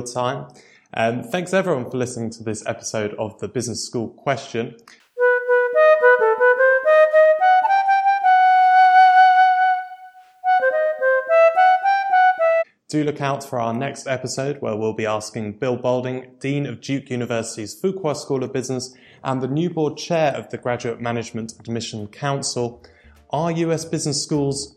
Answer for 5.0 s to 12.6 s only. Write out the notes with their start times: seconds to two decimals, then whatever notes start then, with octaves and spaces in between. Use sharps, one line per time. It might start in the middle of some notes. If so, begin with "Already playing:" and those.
5.18 B4
5.47 B4
5.74 D#5
6.02 B4
6.20 A4
6.39 B4
6.58 C5
6.85 D#5
7.12 D#5
7.40 F#5
7.63 A5
7.68 G5
7.87 G5
8.05 G5
8.23 F#5
10.45 F#5
10.61 C5
10.72 D#5
11.00 C5
11.29 E5
11.56 F#5
11.83 G5
12.11 F#5
12.39 E5